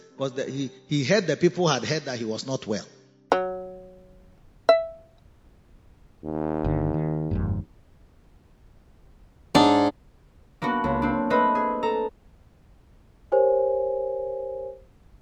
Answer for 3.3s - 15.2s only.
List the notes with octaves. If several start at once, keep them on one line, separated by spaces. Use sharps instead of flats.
F#3
E5
D#2
G1 D3
D#3
G1 F2 G#2
G#2 D4
A#3 B3 D4 F#4
C#2
C4 D4
A3 C4 B4 D#5 B5
G#4
A4 A#5
G4 A#4 C5 C#5 G#5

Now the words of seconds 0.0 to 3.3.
because the, he, he heard the people had heard that he was not well.